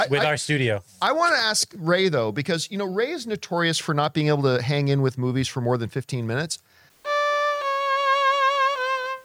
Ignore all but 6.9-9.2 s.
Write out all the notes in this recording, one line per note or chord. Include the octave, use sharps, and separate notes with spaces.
D5
C#5
C5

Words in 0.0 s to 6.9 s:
I- with I- our studio. I want to ask Ray though, because you know Ray is notorious for not being able to hang in with movies for more than 15 minutes.